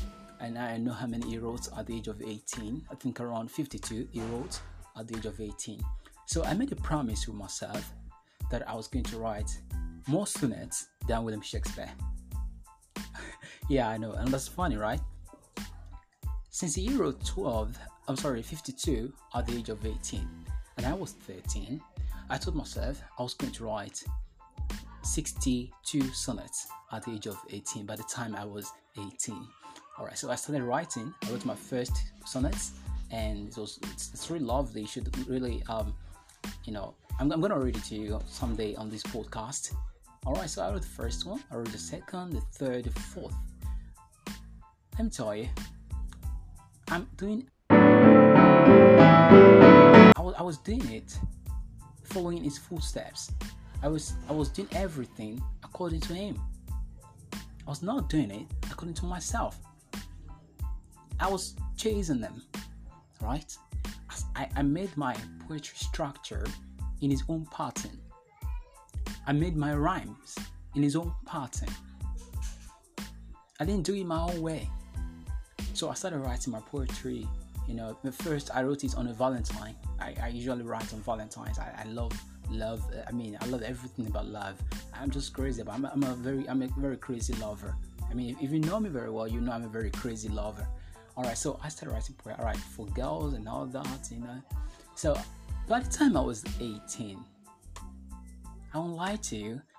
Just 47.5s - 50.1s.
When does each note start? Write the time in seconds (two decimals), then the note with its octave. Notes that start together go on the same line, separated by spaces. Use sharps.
47.70 A2 F#3 B3 D4
48.02 D3 A3 C4 E4
48.34 D3 F#3 C4 E4
48.65 A2 G3 C4
48.98 E3 B3 E4
49.29 A2 G3 B3
49.61 D3 F#3 B3 E4
49.93 A2 F#3 A3 E4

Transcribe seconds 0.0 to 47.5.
and I know how many he wrote at the age of 18. I think around 52 he wrote at the age of 18. So I made a promise to myself that I was going to write more sonnets than William Shakespeare. yeah, I know, and that's funny, right? Since he wrote 12, I'm sorry, 52 at the age of 18, and I was 13, I told myself I was going to write 62 sonnets at the age of 18 by the time I was 18. All right, so I started writing. I wrote my first sonnets, and it was it's, it's really lovely. You should really, um, you know, I'm, I'm gonna read it to you someday on this podcast. All right, so I wrote the first one. I wrote the second, the third, the fourth. Let me tell you, I'm doing.